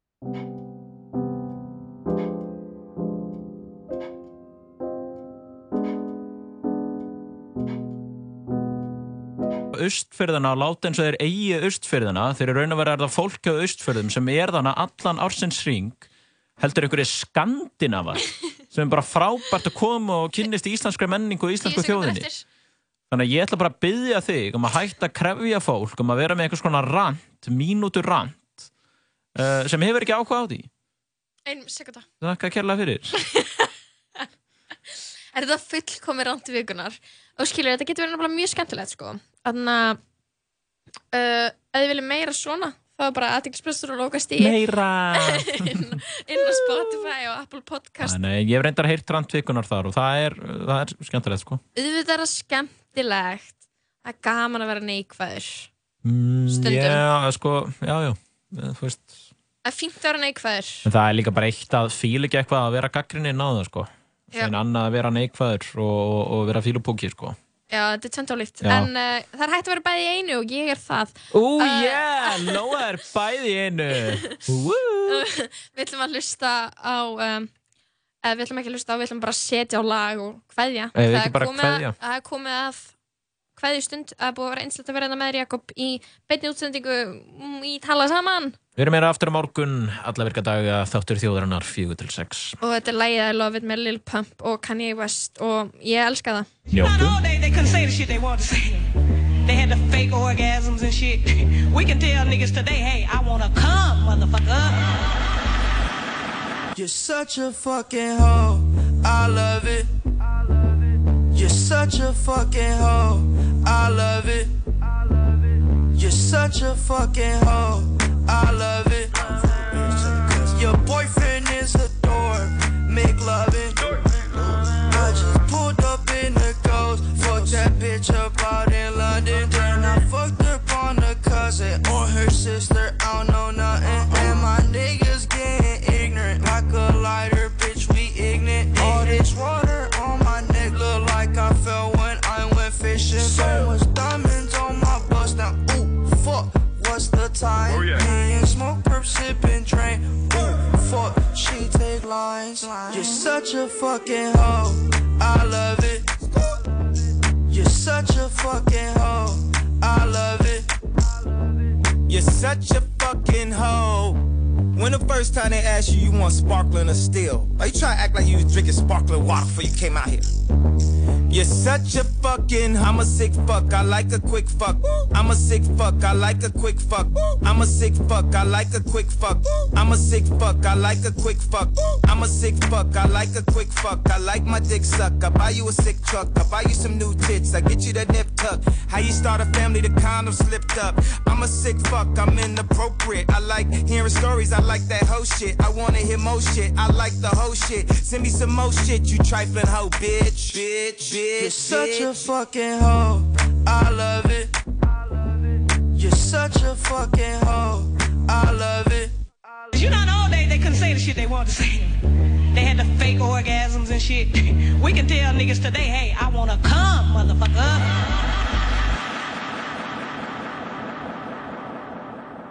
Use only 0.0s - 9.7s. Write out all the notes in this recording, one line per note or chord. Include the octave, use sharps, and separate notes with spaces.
C3 G3 B3
C3 G3 B3
F3 G#3 D4 G4 B4
F3 G#3 D4 G4 B4
C4 F4 C5 D#5
C4 F4 C5 D#5
G#3 B3 D4 G#4
G#3 B3 D4 G#4
B2 G#3 B3
B2 G#3 B3
G#3 B3 F4 B4 D#5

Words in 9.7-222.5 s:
á austfyrðina og láta eins og þeir eigi austfyrðina, þeir eru raun að vera er það fólki á austfyrðum sem er þannig allan ársins ring heldur einhverju skandinavar sem er bara frábært að koma og kynnist íslenskri menningu og íslensku þjóðinni. Þannig að ég ætla bara að byggja þig um að hætta að krefja fólk um að vera með einhvers konar rant, mínútur rant uh, sem hefur ekki áhuga á því. Einn sekunda Þakka kærlega fyrir. Er þetta fullkomi randi vikunar? Og skilur, þetta getur verið mjög skemmtilegt sko. Þannig að uh, ef þið viljum meira svona þá er bara aðeinsprestur og lókast í Meira! inn, inn á Spotify og Apple Podcast Nei, ég hef reyndar heyrt rant vikunar þar og það er, það er skemmtilegt sko. auðvitað er skemmtilegt það er gaman að vera neikvæður Mm, Stundum. Já, sko, já, já. eh, Þú veist, það er fínt að vera neikvæður en það er líka bara eitt að fíla ekki eitthvað að vera gaggrinni inn á það sko. Já. En annað að vera neikvæður og, og, og vera fílupóki sko. já, þetta er tvent álíkt Já. en uh, það er hægt að vera bæði í einu og ég er það Ú, Uh, yeah, Nóa er bæði í einu. Við ætlum að hlusta á um, eða við ætlum ekki að hlusta á, við ætlum bara að setja á lag og við Það er komið að- er kveðju stund að búið að vera einslægt að vera hérna með Jakob í beinni útsendingu mm, í tala saman Við erum meira aftur á morgun, alla virka daga, þáttur þjóðarinnar, 4 til 6. og þetta er lægið I Love It með Lil Pump og Kanye West og ég elska það Njóttu. They had the fake orgasms and shit. We can tell niggas today, hey, I wanna come, motherfucker. You're such a fucking hoe. I love it. You're such a fucking hoe. I love it. You're such a fucking hoe. I love it. Cause Your boyfriend is a dork. Make loving. I just pulled up in the ghost. Fucked that bitch up out in London. Then I fucked up on the cousin or her sister. I don't So much diamonds on my bust now. Ooh, fuck. What's the time? Oh, yeah. Smoke, perp, sipping, drain. Ooh, fuck. She take lines. You're such a fucking hoe. I love it. You're such a fucking hoe. I love it. You're such a fucking hoe. When the first time they asked you, you want sparkling or still? Why you try to act like you was drinking sparkling water before you came out here? You're such a fucking, I'm a sick fuck, I like a quick fuck. I'm a sick fuck, I like a quick fuck. I'm a sick fuck, I like a quick fuck. I'm a sick fuck, I like a quick fuck. I'm a sick fuck, I like a quick fuck. I like my dick suck. I buy you a sick truck. I buy you some new tits. I get you that nip tuck. How you start a family, the condom slipped up. I'm a sick fuck, I'm inappropriate. I like hearing stories, I like that whole shit. I wanna hear more shit, I like the whole shit. Send me some more shit, you trifling hoe, bitch. Bitch, bitch. You're such a fucking hoe. I love it. You're such a fucking hoe. I love it. You know, in the old days they couldn't say the shit they wanted to say. They had the fake orgasms and shit. We can tell niggas today, hey, I wanna come, motherfucker.